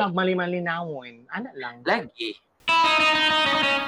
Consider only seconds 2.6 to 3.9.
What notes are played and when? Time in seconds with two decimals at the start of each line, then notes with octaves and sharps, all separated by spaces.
2.69 E4
2.84 D#4
3.00 D#4
3.15 D#4
3.30 D#4
3.46 C#4
3.55 D#4
3.63 C#4